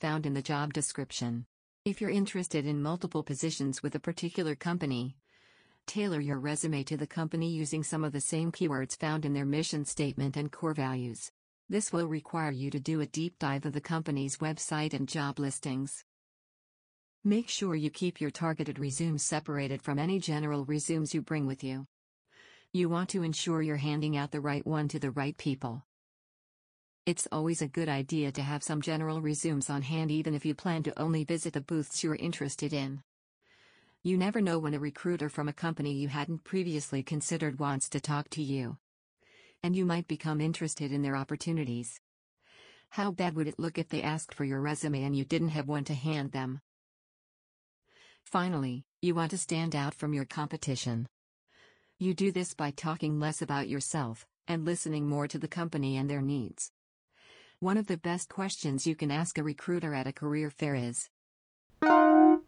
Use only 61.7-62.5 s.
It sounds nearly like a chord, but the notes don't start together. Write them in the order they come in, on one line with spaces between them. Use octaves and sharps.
D#4 F#5 F4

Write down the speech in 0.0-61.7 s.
found in the job description. If you're interested in multiple positions with a particular company, tailor your resume to the company using some of the same keywords found in their mission statement and core values. This will require you to do a deep dive of the company's website and job listings. Make sure you keep your targeted resumes separated from any general resumes you bring with you. You want to ensure you're handing out the right one to the right people. It's always a good idea to have some general resumes on hand even if you plan to only visit the booths you're interested in. You never know when a recruiter from a company you hadn't previously considered wants to talk to you and you might become interested in their opportunities. How bad would it look if they asked for your resume and you didn't have one to hand them? Finally, you want to stand out from your competition. You do this by talking less about yourself and listening more to the company and their needs. One of the best questions you can ask a recruiter at a career fair is